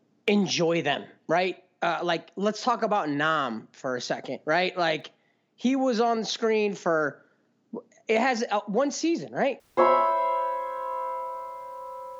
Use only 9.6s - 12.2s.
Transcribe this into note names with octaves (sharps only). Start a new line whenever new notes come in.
C5 C#5 E5 B5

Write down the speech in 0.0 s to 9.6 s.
enjoy them, right? Uh, like let's talk about Nam for a second, right? Like he was on the screen for it has uh, one season, right?